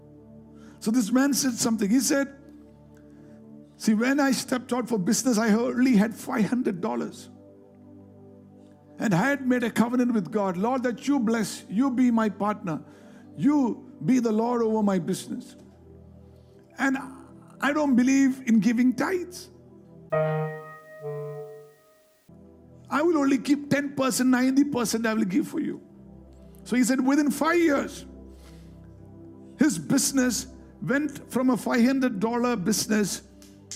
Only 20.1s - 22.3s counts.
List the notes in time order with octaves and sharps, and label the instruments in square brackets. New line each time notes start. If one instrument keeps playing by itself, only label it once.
[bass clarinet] D#3 [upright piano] D#5
[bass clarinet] D3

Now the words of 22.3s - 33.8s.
I will only keep 10%, 90% I will give for you. So he said, within five years, his business went from a $500 business